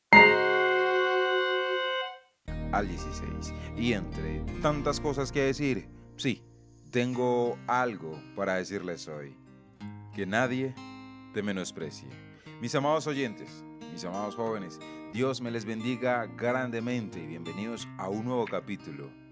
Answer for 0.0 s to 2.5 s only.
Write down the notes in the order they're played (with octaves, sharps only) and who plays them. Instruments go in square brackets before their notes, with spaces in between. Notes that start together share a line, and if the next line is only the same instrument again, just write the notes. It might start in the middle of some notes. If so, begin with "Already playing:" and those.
[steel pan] G#3 A#5 [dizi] F#4 [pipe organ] C5 F#5 [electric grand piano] C7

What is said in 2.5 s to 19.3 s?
al 16. Y entre tantas cosas que decir, sí, tengo algo para decirles hoy. Que nadie te menosprecie. Mis amados oyentes, mis amados jóvenes, Dios me les bendiga grandemente y bienvenidos a un nuevo capítulo